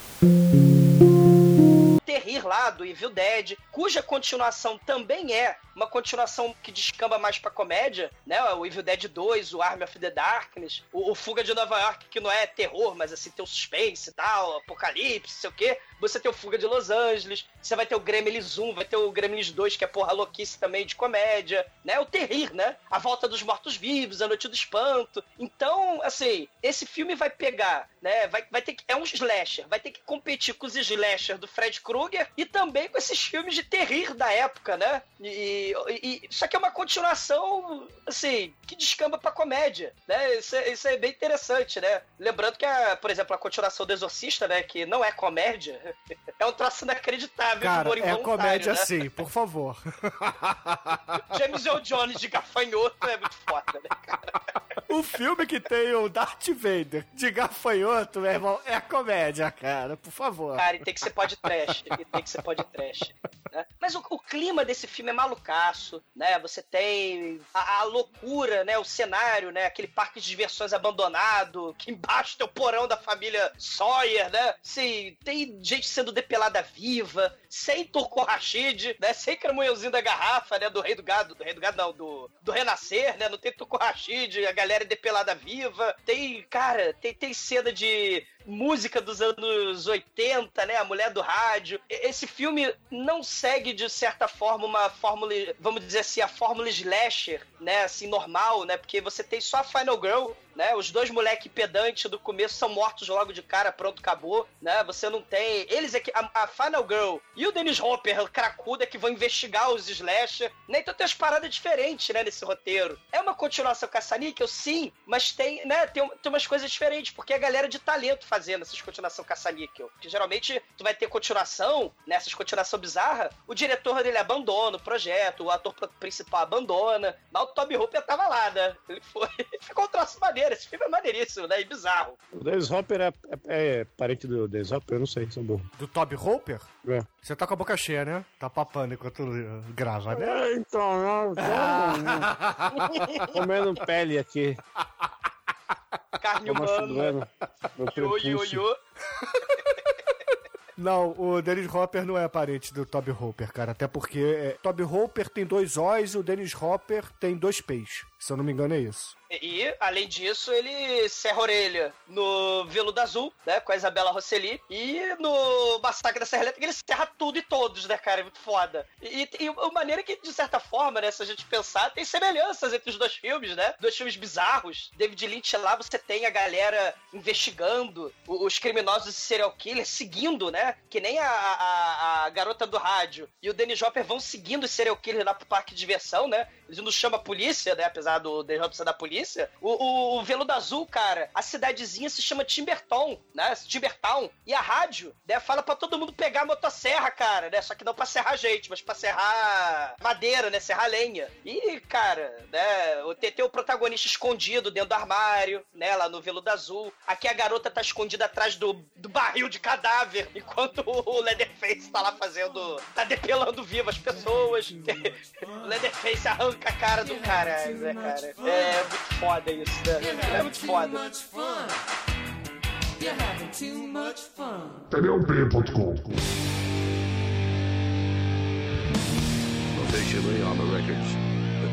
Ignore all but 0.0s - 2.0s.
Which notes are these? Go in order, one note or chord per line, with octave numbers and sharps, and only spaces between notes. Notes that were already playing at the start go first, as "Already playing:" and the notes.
F3
C#3
F4
F3
D#4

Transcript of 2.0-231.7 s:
Terrir lá, do Evil Dead, cuja continuação também é uma continuação que descamba mais pra comédia, né? O Evil Dead 2, o Army of the Darkness, o, o Fuga de Nova York, que não é terror, mas assim, tem o suspense e tal, apocalipse, sei o quê. Você tem o Fuga de Los Angeles, você vai ter o Gremlins 1, vai ter o Gremlins 2, que é porra louquice também de comédia, né? O Terrir, né? A Volta dos Mortos-Vivos, A Noite do Espanto. Então, assim, esse filme vai pegar, né? Vai, vai ter que. É um slasher, vai ter que competir com os slasher do Fred Krueger e também com esses filmes de terrir da época, né? E, e, só que é uma continuação, assim, que descamba pra comédia, né? Isso é, isso é bem interessante, né? Lembrando que, a, por exemplo, a continuação do Exorcista, né? Que não é comédia, é um troço inacreditável Cara, humor é comédia né? sim, por favor. James Earl Jones de gafanhoto é muito foda, né, cara? O filme que tem o Darth Vader de gafanhoto, meu irmão, é comédia, cara, por favor. Cara, e tem que ser pode trash. E tem que ser pode trash. né? Mas o, o clima desse filme é malucaço, né? Você tem a, a loucura, né? O cenário, né? Aquele parque de diversões abandonado, que embaixo tem o porão da família Sawyer, né? Sim, tem gente sendo depelada viva, sem Turco Rashid, né? Sem cramunhãozinho da garrafa, né? Do rei do gado, do rei do gado não, do, do renascer, né? Não tem Turco Rashid, a galera é depelada viva. Tem, cara, tem, tem cena de música dos anos 80, né? A mulher do rádio. Esse filme não segue, de certa forma, uma fórmula, vamos dizer assim, a fórmula slasher, né? Assim, normal, né? Porque você tem só a Final Girl, né? Os dois moleque pedante do começo são mortos logo de cara, pronto, acabou, né? Você não tem... Eles é que... A, a Final Girl e o Dennis Hopper, é que vão investigar os slasher, né? Então tem umas paradas diferentes, né? Nesse roteiro. É uma continuação caça-níquel, sim, mas tem, né? Tem, tem umas coisas diferentes, porque é a galera de talento fazendo essas continuação caça-níquel. Porque geralmente tu vai ter continuação, nessas continuação bizarra, o diretor dele abandona o projeto, o ator principal abandona, mas o Toby Hooper tava lá, né? Ele foi. Ficou um troço maneiro, esse filme é maneiríssimo, né? E bizarro. O Dennis Hopper é, é- é parente do Dennis Hopper? Eu não sei, sou burro. Do Toby Hopper? É. Você tá com a boca cheia, né? Tá papando enquanto grava, né? É, então, não, tô comendo pele aqui. Carne humana. prepúcio. yo, yo. Não, o Dennis Hopper não é parente do Toby Hopper, cara. Até porque é, Toby Hopper tem dois O's e o Dennis Hopper tem dois P's. Se eu não me engano, é isso. E, além disso, ele serra orelha no Veludo Azul, né? Com a Isabela Rosselli. E no Massacre da Serra Elétrica, ele serra tudo e todos, né, cara? É muito foda. E, e a maneira que, de certa forma, né? Se a gente pensar, tem semelhanças entre os dois filmes, né? Dois filmes bizarros. David Lynch lá, você tem a galera investigando os criminosos e serial killers, seguindo, né? Que nem a, a, a garota do rádio e o Dennis Hopper vão seguindo os serial killers lá pro parque de diversão, né? Eles não chamam a polícia, né? Apesar do Dennis Hopper ser da polícia. O, o, o Veludo Azul, cara, a cidadezinha se chama Timberton, né? Timbertown. E a rádio, né? Fala pra todo mundo pegar a motosserra, cara, né? Só que não pra serrar gente, mas pra serrar madeira, né? Serrar lenha. E, cara, né? o- tem o protagonista escondido dentro do armário, né? Lá no Veludo Azul. Aqui a garota tá escondida atrás do, do barril de cadáver, enquanto o Leatherface tá lá fazendo. tá depelando vivo as pessoas. o Leatherface arranca a cara do cara, né, cara? É muito foda isso, né? É muito foda. TDUP.com Officially on the records, the